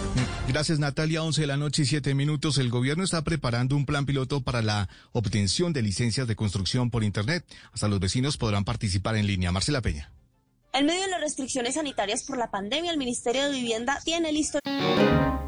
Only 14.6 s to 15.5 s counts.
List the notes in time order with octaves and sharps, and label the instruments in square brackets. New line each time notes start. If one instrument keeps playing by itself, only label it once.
[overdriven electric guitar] C#4
[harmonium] A#2 D#3 F#3 [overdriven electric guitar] D3 F#4
[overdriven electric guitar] C#3 [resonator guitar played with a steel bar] G3 D#4 G#4 [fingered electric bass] G#3 [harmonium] B4 C5
[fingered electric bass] D#2 D#3 A#3 [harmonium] C4
[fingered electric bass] C#2